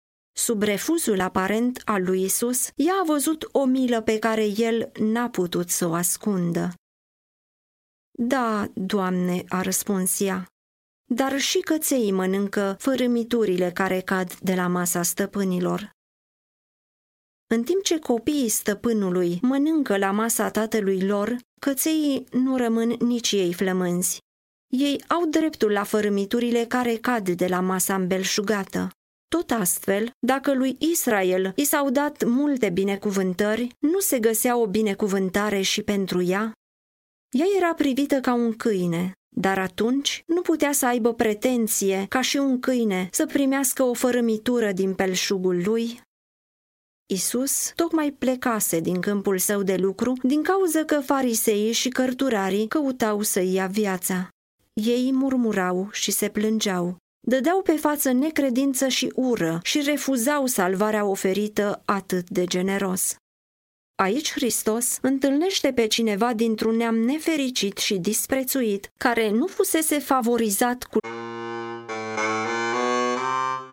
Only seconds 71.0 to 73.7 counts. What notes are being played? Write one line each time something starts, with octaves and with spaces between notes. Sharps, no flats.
A#2
A2
A2
A#2
B2
C3